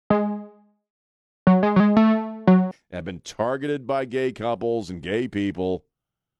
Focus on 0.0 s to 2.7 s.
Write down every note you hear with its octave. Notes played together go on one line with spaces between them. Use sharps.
G#3
F#3
G#3
F#3
G#3
A3
F#3